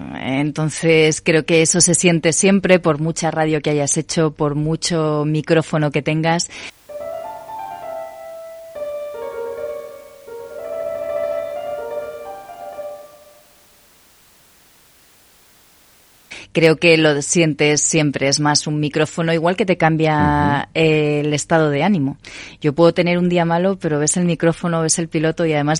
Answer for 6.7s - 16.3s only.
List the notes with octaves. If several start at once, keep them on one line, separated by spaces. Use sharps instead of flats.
D5
E5
F5
A5
A5
A5
G5
F5
E5
D5
A#4
C#5
A#4
C#5
D5
C#5
A#4
C#5
D5
E5
D5
E5
D5
E5
D5
E5
D5
E5
D5
E5
D5
F5
D5
A#4
D5
D5
G5
F5
D5
D5